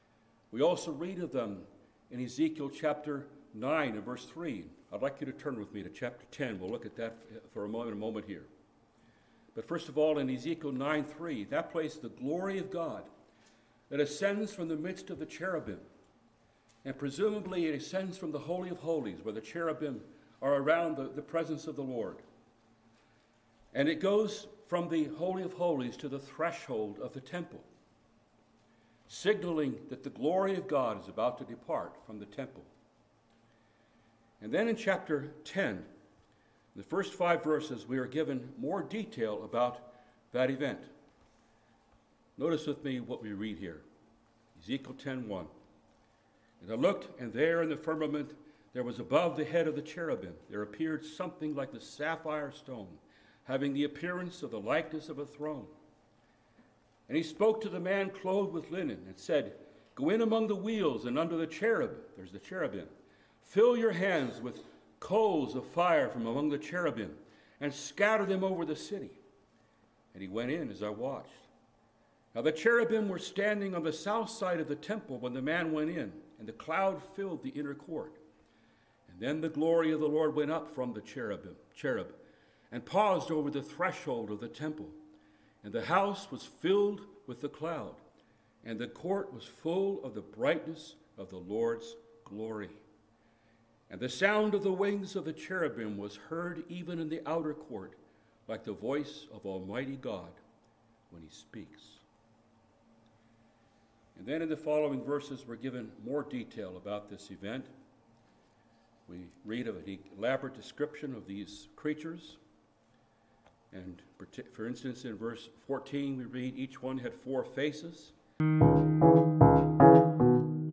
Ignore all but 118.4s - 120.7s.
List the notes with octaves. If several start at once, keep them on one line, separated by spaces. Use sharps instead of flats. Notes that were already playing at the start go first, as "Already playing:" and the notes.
Already playing: D#3
C#2
C#3 E3
C#2
C#3 E3
B2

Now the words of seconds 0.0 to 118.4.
We also read of them in Ezekiel chapter 9 and verse 3. I'd like you to turn with me to chapter 10. We'll look at that uh, for a moment, a moment here. But first of all, in Ezekiel 9 3, that place, the glory of God that ascends from the midst of the cherubim and presumably it ascends from the Holy of Holies, where the cherubim are around the, the presence of the Lord. And it goes from the Holy of Holies to the threshold of the temple, signaling that the glory of God is about to depart from the temple. And then in chapter 10, the first five verses, we are given more detail about that event. Notice with me what we read here Ezekiel 10 1. And I looked, and there in the firmament there was above the head of the cherubim, there appeared something like the sapphire stone, having the appearance of the likeness of a throne. And he spoke to the man clothed with linen, and said, Go in among the wheels and under the cherub, there's the cherubim. Fill your hands with coals of fire from among the cherubim, and scatter them over the city. And he went in as I watched. Now the cherubim were standing on the south side of the temple when the man went in and the cloud filled the inner court. And then the glory of the Lord went up from the cherubim, cherub and paused over the threshold of the temple. And the house was filled with the cloud, and the court was full of the brightness of the Lord's glory. And the sound of the wings of the cherubim was heard even in the outer court, like the voice of Almighty God when he speaks. And then in the following verses, we're given more detail about this event. We read of an elaborate description of these creatures. And for instance, in verse 14, we read each one had four faces.